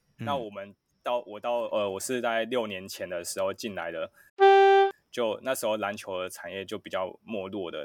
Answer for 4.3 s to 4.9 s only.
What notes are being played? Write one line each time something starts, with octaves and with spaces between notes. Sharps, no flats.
G4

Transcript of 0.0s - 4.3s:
那我们。到我到呃，我是在六年前的时候进来的，